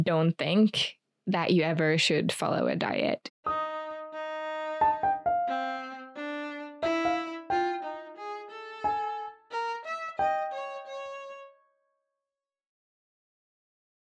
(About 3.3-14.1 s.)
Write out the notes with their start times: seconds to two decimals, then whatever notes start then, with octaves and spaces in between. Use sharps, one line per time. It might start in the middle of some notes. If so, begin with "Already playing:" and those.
3.46 D#4 D#6
4.13 D#4
4.81 A5
5.03 G5
5.26 F5
5.48 C4
6.15 D4
6.82 E4 E5
7.05 F5
7.50 F4 G5
7.83 D#4
8.17 G#4
8.50 A4
8.84 G#5
9.51 A#4
9.85 E5
10.19 D#5 G5
10.53 C#5
10.87 C#5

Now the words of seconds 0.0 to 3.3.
don't think that you ever should follow a diet.